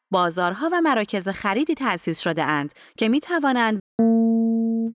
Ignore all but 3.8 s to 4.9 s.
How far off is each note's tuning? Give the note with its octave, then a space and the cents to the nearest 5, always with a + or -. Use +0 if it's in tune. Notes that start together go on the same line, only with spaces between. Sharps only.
A#3 -45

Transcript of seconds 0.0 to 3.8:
بازارها و مراکز خریدی تأسیس شده اند که می توانند